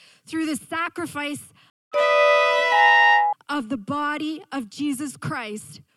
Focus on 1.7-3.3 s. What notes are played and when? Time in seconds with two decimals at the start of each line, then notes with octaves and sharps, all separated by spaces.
1.94 B4 D5 E5 D#6
2.72 G#5 A#5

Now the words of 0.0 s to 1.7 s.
through the sacrifice